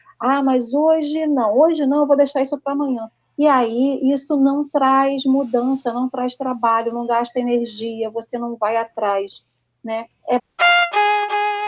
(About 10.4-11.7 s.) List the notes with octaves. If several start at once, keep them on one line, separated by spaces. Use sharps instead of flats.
F5
G#4
G#4